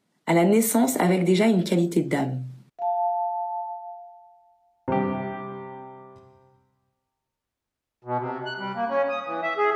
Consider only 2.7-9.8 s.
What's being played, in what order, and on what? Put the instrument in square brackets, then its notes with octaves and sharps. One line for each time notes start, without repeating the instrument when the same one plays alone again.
[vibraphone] F5 A5
[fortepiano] C3 G3 G4
[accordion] B2
C3
F#6
G3
A#3
C#4
D#6
E3
E5
G#4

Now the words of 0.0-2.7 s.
à la naissance avec déjà une qualité d'âme,